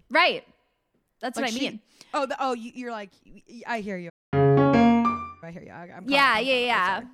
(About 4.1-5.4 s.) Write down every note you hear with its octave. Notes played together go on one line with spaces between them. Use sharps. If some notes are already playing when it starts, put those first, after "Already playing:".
C#3
C#4
A#3
D6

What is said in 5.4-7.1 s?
I hear you. I, I'm Yeah, yeah, yeah.